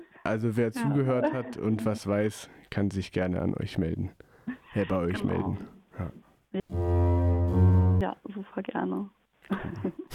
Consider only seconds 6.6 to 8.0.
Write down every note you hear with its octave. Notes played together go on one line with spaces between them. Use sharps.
F2
F#2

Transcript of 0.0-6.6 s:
Also wer ja. zugehört hat und was weiß, kann sich gerne an euch melden. Äh, bei euch genau. melden. Ja.